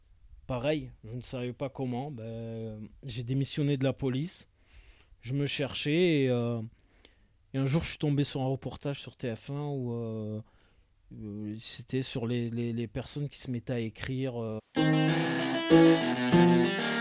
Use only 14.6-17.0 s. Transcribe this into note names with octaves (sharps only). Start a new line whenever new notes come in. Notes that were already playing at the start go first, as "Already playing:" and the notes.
D#3 C4
C4
E3
C3
E4
E4
E3 C#4
E4
B2
B2
B2 F3
B2
G3
A#3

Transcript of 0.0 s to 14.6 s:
Pareil, je ne savais pas comment. Ben, j'ai démissionné de la police. Je me cherchais et, euh, un jour je suis tombé sur un reportage sur TF1 où euh, euh, c'était sur les, les, personnes qui se mettaient à écrire